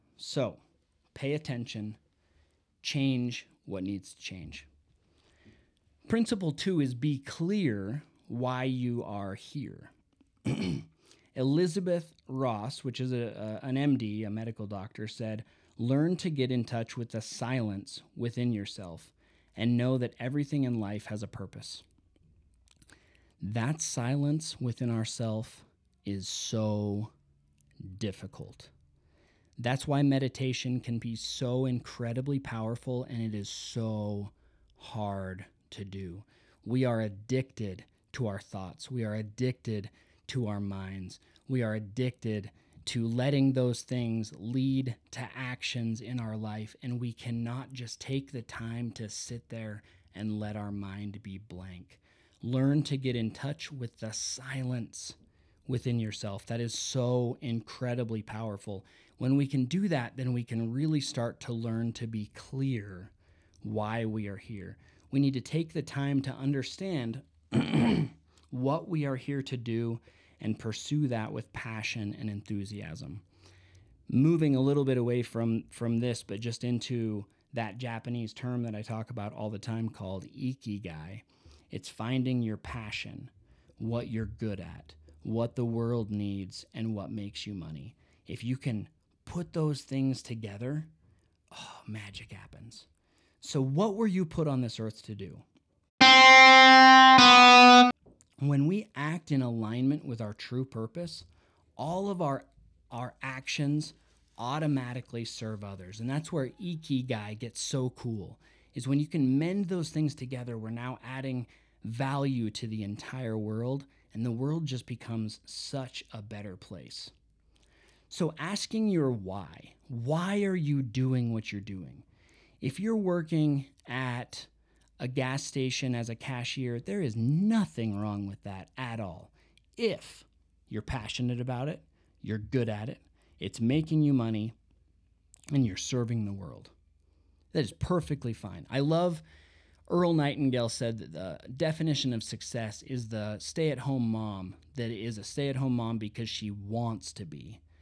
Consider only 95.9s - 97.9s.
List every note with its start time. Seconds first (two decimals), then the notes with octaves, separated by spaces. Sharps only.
96.01 C4
97.18 B3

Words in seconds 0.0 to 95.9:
So pay attention, change what needs to change. Principle two is be clear why you are here. Elizabeth Ross, which is a, a, an MD, a medical doctor, said, Learn to get in touch with the silence within yourself and know that everything in life has a purpose that silence within ourself is so difficult. That's why meditation can be so incredibly powerful and it is so hard to do. We are addicted to our thoughts. We are addicted to our minds. We are addicted to letting those things lead to actions in our life. And we cannot just take the time to sit there and let our mind be blank. Learn to get in touch with the silence within yourself. That is so incredibly powerful. When we can do that, then we can really start to learn to be clear why we are here. We need to take the time to understand what we are here to do and pursue that with passion and enthusiasm. Moving a little bit away from, from this, but just into that Japanese term that I talk about all the time called ikigai. It's finding your passion, what you're good at, what the world needs, and what makes you money. If you can put those things together, oh, magic happens. So, what were you put on this earth to do?